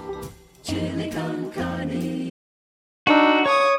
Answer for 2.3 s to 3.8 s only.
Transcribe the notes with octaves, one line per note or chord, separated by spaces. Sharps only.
D4 D#4 F#4 F#5 E6
C#5 C#6 D#6